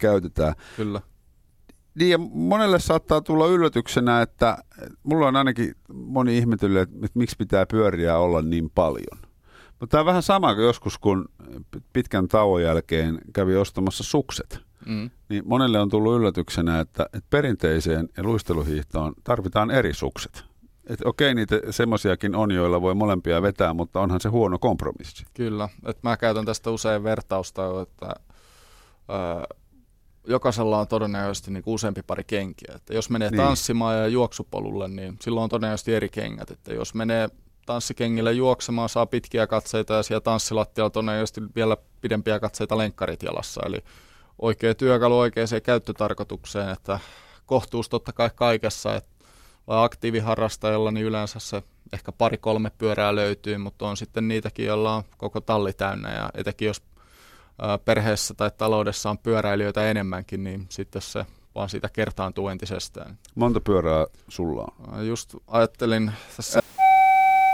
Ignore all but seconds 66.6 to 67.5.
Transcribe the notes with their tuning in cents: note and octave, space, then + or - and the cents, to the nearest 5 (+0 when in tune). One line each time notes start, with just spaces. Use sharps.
G5 -40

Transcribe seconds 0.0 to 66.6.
käytetään. Kyllä. Niin ja monelle saattaa tulla yllätyksenä, että mulla on ainakin moni ihmetellyt, että miksi pitää pyöriä olla niin paljon. Mutta tämä on vähän sama kuin joskus, kun pitkän tauon jälkeen kävi ostamassa sukset. Mm. Niin monelle on tullut yllätyksenä, että, että perinteiseen ja luisteluhiihtoon tarvitaan eri sukset. Et okei, niitä semmoisiakin on, joilla voi molempia vetää, mutta onhan se huono kompromissi. Kyllä, että mä käytän tästä usein vertausta, että ää, jokaisella on todennäköisesti niin useampi pari kenkiä. Että jos menee niin. tanssimaan ja juoksupolulle, niin silloin on todennäköisesti eri kengät. Että jos menee tanssikengille juoksemaan, saa pitkiä katseita ja siellä tanssilattialla todennäköisesti vielä pidempiä katseita lenkkarit jalassa. Eli oikea työkalu oikeaan käyttötarkoitukseen, että kohtuus totta kai kaikessa, että aktiiviharrastajalla, niin yleensä se ehkä pari-kolme pyörää löytyy, mutta on sitten niitäkin, joilla on koko talli täynnä ja etenkin jos perheessä tai taloudessa on pyöräilijöitä enemmänkin, niin sitten se vaan siitä kertaantuu entisestään. Monta pyörää sulla on? Just ajattelin tässä...